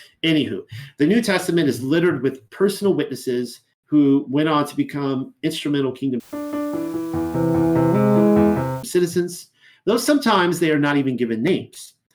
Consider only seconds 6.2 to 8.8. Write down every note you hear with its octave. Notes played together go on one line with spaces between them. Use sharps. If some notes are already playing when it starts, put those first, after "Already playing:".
D4
D4
E3
E3
E2
C3 E3
E2
C3
C3 G#3
E3
E2
C3